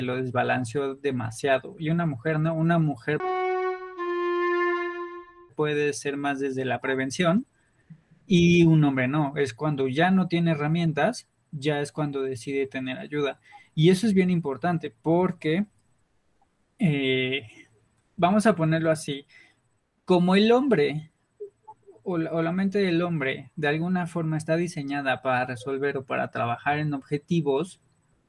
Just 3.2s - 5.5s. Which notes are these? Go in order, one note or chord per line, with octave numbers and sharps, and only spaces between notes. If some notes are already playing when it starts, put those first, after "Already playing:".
Already playing: F#4
F4